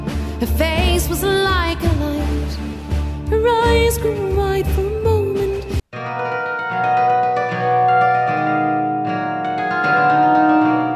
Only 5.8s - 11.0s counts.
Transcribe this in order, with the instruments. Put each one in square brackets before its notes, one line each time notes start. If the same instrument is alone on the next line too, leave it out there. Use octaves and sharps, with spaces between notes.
[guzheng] B2 A#3 D#5
B4
B4
A#4
B4
A#4
F#5
B2 F#3 B3 F5
D#5
B4
B4
B4
D5
B2 F#3 B3
F5
D5
D#5
D#3 G#3 B3 D5
D#5
F5
A#2 F#3 A#3
F#5
G#4
F4
D3 F#3 B3 F4
D4
D#4
F4
D#4
D4
B2 F#3 A#3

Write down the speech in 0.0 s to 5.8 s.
her face was like a light. Her eyes grew wide for a moment,